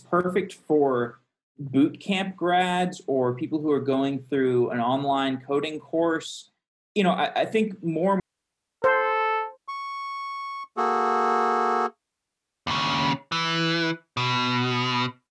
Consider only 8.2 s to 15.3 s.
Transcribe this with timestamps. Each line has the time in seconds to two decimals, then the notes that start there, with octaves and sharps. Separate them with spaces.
8.84 A4 C5
9.68 C#6
10.77 A#3 F#4 G#4 A4
12.67 D#2 C#3
13.32 E3
14.17 B2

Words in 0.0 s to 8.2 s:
perfect for boot camp grads or people who are going through an online coding course. You know, I, I think more and